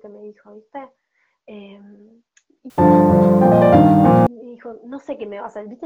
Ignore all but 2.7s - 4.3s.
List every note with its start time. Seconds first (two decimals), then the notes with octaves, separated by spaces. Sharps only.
2.78 G2 D3 F3 A5
3.09 G2 D3 F3
3.41 A#2 F3 G5
3.52 D#5
3.62 D5
3.72 G2 D#3 F5
4.04 A#2 F3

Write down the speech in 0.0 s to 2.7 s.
qué me dijo, ¿viste? Em, y